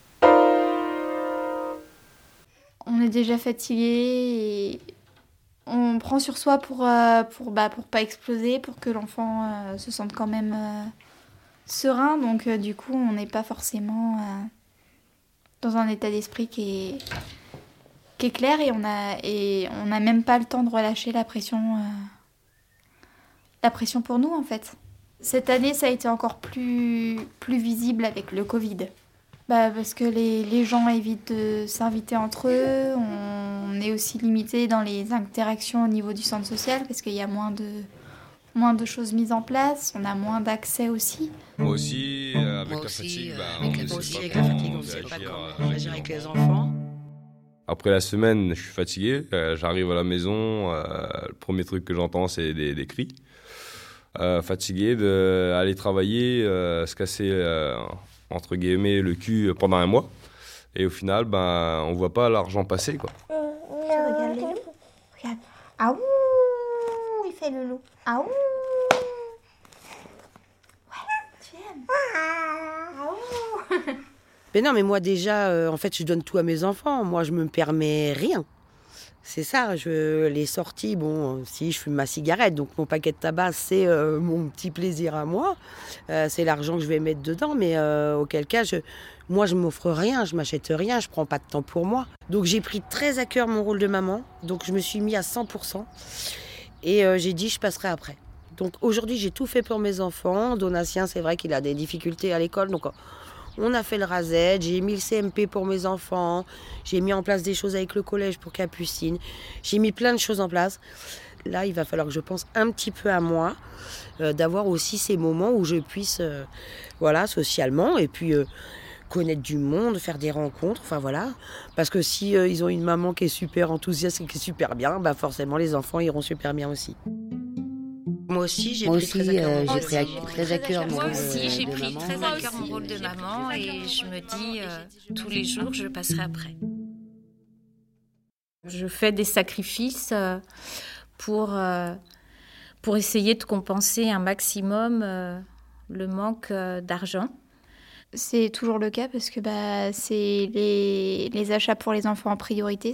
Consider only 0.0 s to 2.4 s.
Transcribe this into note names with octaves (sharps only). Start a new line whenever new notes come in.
D#4 F4 A#4 C5 D5 B5